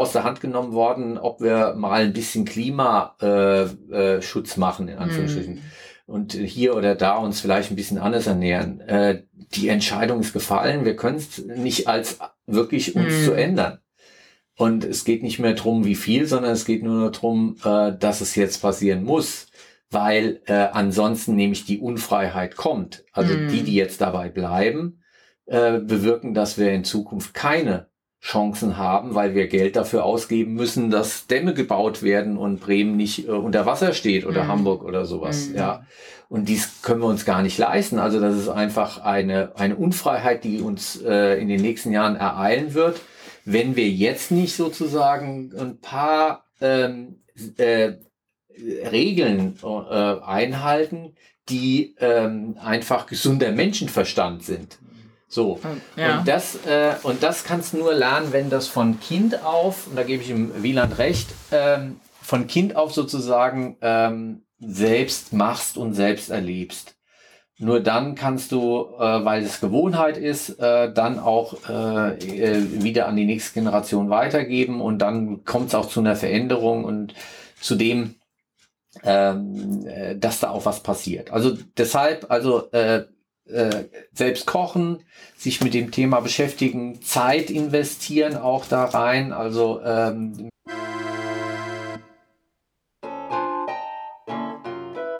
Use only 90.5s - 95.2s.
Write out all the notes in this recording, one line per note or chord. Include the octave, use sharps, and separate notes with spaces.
A2 E4 F4 E5 C6 G6
F2 C#4 A4
D4 F4 C5 G#5 A5
D#5 G5 A5 A#5
D3 A#3 C#4 E4 A4
F#2 C3 F4
E4 B4 E5